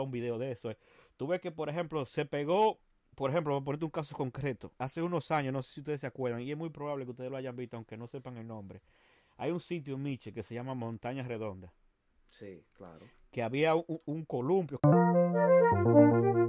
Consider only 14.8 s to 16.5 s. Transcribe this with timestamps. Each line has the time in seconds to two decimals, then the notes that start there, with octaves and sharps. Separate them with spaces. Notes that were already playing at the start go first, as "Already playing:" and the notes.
14.84 D3 C5
14.92 F3 A#4
15.12 C5
15.32 A#4 D5
15.45 C5
15.59 A#4
15.72 G2 F4
15.85 A#2 F4
15.92 D4
15.99 A#2
16.11 A#2 F4
16.21 G4
16.32 F4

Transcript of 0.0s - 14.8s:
un video de eso. Tú ves que, por ejemplo, se pegó, por ejemplo, voy a ponerte un caso concreto. Hace unos años, no sé si ustedes se acuerdan, y es muy probable que ustedes lo hayan visto, aunque no sepan el nombre. Hay un sitio en Miche que se llama Montaña Redonda, Sí, claro. que había un, un columpio,